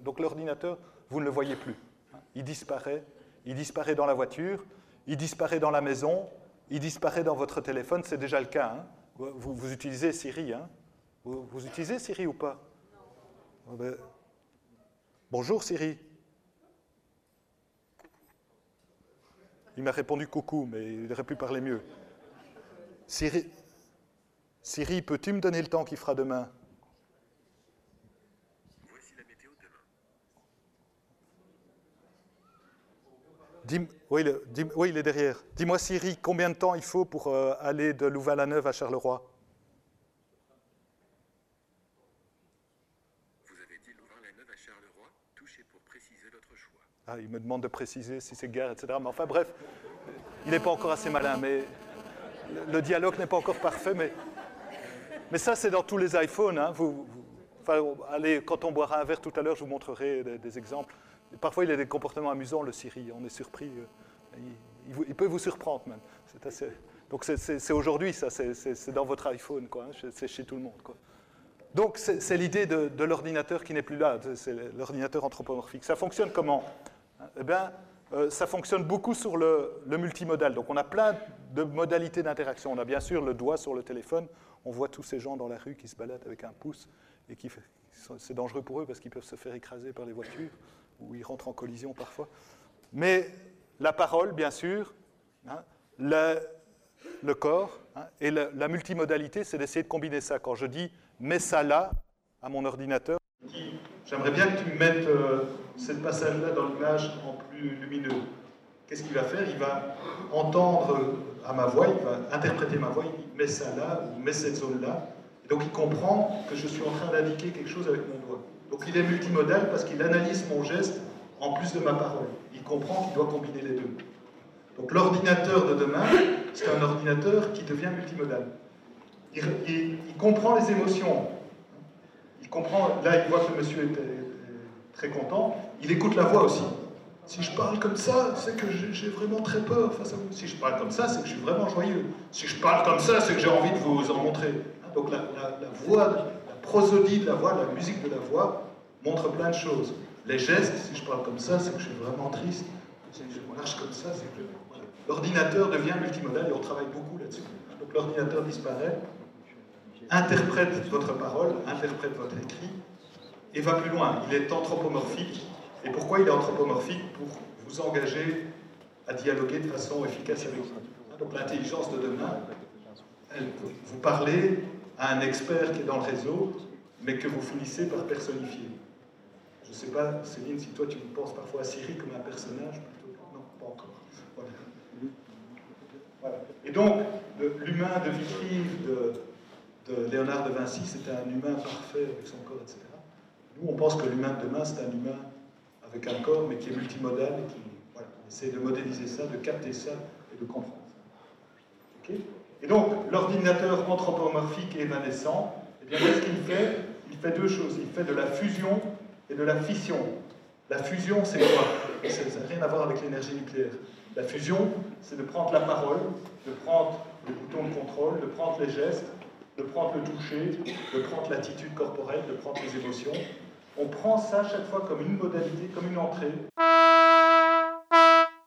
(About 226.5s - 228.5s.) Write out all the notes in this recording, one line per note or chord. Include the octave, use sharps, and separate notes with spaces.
E4
E4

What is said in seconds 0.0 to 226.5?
Donc l'ordinateur, vous ne le voyez plus. Hein. Il disparaît. Il disparaît dans la voiture, il disparaît dans la maison, il disparaît dans votre téléphone, c'est déjà le cas. Hein. Vous, utilisez Siri. Hein. Vous, utilisez Siri ou pas? Ah ben, Bonjour Siri. Il m'a répondu coucou, mais il aurait pu parler mieux. Siri, Siri peux-tu me donner le temps qu'il fera demain? Oui, oui, il est derrière. Dis-moi, Siri, combien de temps il faut pour euh, aller de Louvain-la-Neuve à Charleroi? Vous avez dit Louvain-la-Neuve à Charleroi, touchez pour préciser votre choix. Ah, il me demande de préciser si c'est gare, etc. Mais enfin, bref, il n'est pas encore assez malin, mais le dialogue n'est pas encore parfait, mais, mais ça, c'est dans tous les iPhones. Hein. Vous, enfin, allez, quand on boira un verre tout à l'heure, je vous montrerai des exemples. Parfois, il a des comportements amusants, le Siri. On est surpris. Euh, il, peut vous surprendre même. Donc, c'est aujourd'hui, ça. C'est dans votre iPhone, quoi. Hein, c'est chez tout le monde, quoi. Donc, c'est l'idée de, l'ordinateur qui n'est plus là. C'est l'ordinateur anthropomorphique. Ça fonctionne comment? Eh bien, euh, ça fonctionne beaucoup sur le, le, multimodal. Donc, on a plein de modalités d'interaction. On a bien sûr le doigt sur le téléphone. On voit tous ces gens dans la rue qui se baladent avec un pouce et qui c'est dangereux pour eux parce qu'ils peuvent se faire écraser par les voitures où ils rentrent en collision parfois. Mais la parole, bien sûr, hein, le, corps, hein, et la, multimodalité, c'est d'essayer de combiner ça. Quand je dis mets ça là, à mon ordinateur, j'aimerais bien que tu me mettes euh, cette passage-là dans l'image en plus lumineux. Qu'est-ce qu'il va faire? Il va entendre à ma voix, il va interpréter ma voix, il met ça là, ou met cette zone-là, et donc il comprend que je suis en train d'indiquer quelque chose avec mon doigt. Donc il est multimodal parce qu'il analyse mon geste en plus de ma parole. Il comprend qu'il doit combiner les deux. Donc l'ordinateur de demain, c'est un ordinateur qui devient multimodal. Il, comprend les émotions. Il comprend, là il voit que le monsieur est, très content, il écoute la voix aussi. Si je parle comme ça, c'est que j'ai vraiment très peur face à vous. Si je parle comme ça, c'est que je suis vraiment joyeux. Si je parle comme ça, c'est que j'ai envie de vous en montrer. Donc la, voix, prosodie de la voix, la musique de la voix montre plein de choses. Les gestes, si je parle comme ça, c'est que je suis vraiment triste. Si je marche comme ça, c'est que l'ordinateur devient multimodal et on travaille beaucoup là-dessus. Donc l'ordinateur disparaît, interprète votre parole, interprète votre écrit et va plus loin. Il est anthropomorphique. Et pourquoi il est anthropomorphique? Pour vous engager à dialoguer de façon efficace avec vous. Donc l'intelligence de demain, elle, vous parlez à un expert qui est dans le réseau, mais que vous finissez par personnifier. Je ne sais pas, Céline, si toi tu penses parfois à Siri comme un personnage plutôt. Non, pas encore. Et donc, l'humain de Vitry de, Léonard de Vinci, c'était un humain parfait avec son corps, etc. Nous, on pense que l'humain de demain, c'est un humain avec un corps, mais qui est multimodal et qui essaie de modéliser ça, de capter ça et de comprendre ça. Et donc, l'ordinateur anthropomorphique et évanescent, eh qu'est-ce qu'il fait? Il fait deux choses. Il fait de la fusion et de la fission. La fusion, c'est quoi? Ça n'a rien à voir avec l'énergie nucléaire. La fusion, c'est de prendre la parole, de prendre le bouton de contrôle, de prendre les gestes, de prendre le toucher, de prendre l'attitude corporelle, de prendre les émotions. On prend ça chaque fois comme une modalité, comme une entrée